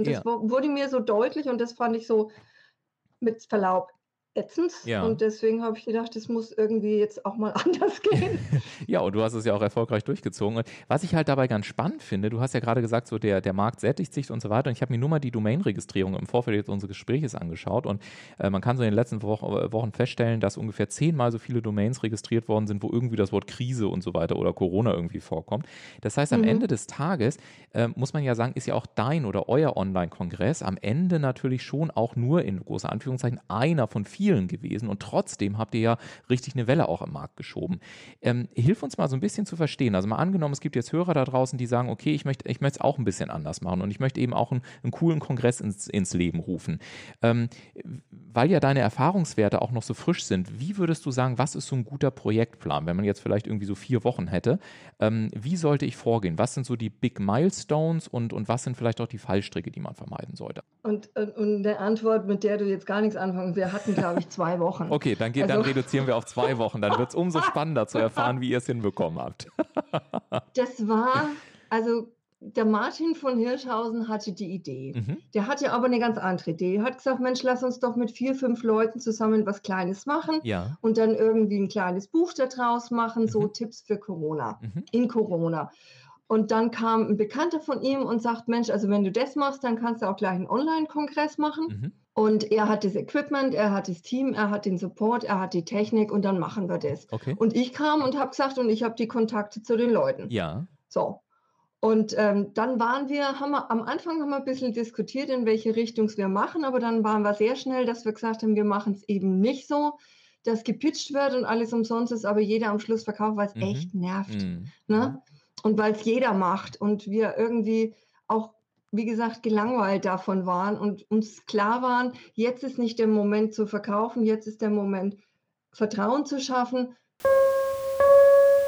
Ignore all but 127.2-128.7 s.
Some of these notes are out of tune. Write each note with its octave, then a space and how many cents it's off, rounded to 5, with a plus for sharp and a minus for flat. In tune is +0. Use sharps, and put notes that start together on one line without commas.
C#5 -40
C#5 +15